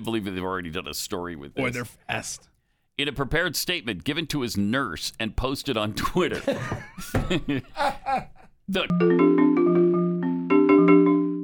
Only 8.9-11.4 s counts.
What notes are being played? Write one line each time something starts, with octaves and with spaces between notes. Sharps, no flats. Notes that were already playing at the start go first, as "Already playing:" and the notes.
Already playing: F3
F4 A4
C4
D4 G4
C4 D4
F4
F3
F4
F3
C4
C4 D4 G4
D4 G4
F3
D4 G4
D4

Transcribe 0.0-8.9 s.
believe they've already done a story with this. Boy, they're fast. In a prepared statement given to his nurse and posted on Twitter, the